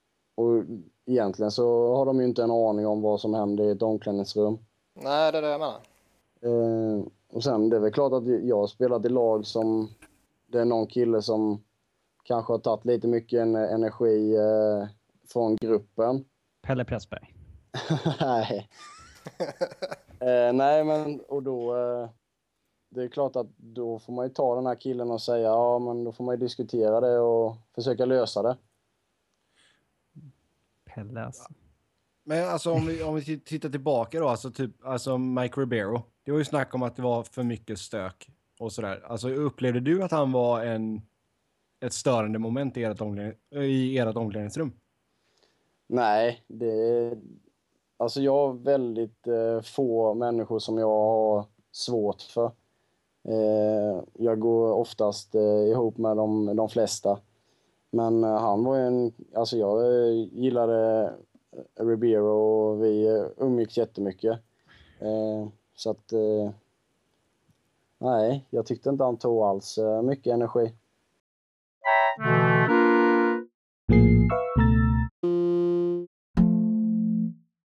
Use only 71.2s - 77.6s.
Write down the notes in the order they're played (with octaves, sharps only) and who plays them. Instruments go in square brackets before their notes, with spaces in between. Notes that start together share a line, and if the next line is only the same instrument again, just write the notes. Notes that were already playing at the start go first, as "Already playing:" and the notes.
[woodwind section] C#5 E5 G5 A#5 B5
B2 D3 E3 A3
A#3 D4 F4 A#4 B4
[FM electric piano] A#1 A2 F3 A#3 G#4 C7
B4 E5 F5 C#6 E6
C#2 B2 A3 A#5 E6 A6
[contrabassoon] F3
[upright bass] F3 A3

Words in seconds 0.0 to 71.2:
och egentligen så har de ju inte en aning om vad som händer i ett omklädningsrum. Nej, det är det jag menar. Eh, och sen det är väl klart att jag har spelat i lag som det är någon kille som kanske har tagit lite mycket energi eh, från gruppen. Pelle Pressberg. nej. eh, nej, men och då... Det är klart att då får man ju ta den här killen och säga ja, men då får man ju diskutera det och försöka lösa det. Pelle alltså. Men alltså om vi, om vi tittar tillbaka då, alltså typ alltså Mike Ribeiro. Det var ju snack om att det var för mycket stök och sådär. Alltså upplevde du att han var en, ett störande moment i ert, omklädning, i ert omklädningsrum? Nej, det... Alltså jag har väldigt eh, få människor som jag har svårt för. Eh, jag går oftast eh, ihop med de, de flesta. Men eh, han var ju en... Alltså jag gillade Ribeiro och vi umgicks jättemycket. Eh, så att... Eh, nej, jag tyckte inte han tog alls mycket energi